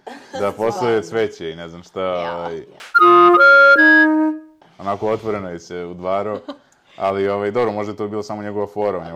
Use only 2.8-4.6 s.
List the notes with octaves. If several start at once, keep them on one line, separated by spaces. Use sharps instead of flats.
F6
F4 D#6
D#6
C#5 F6
D#4 G#6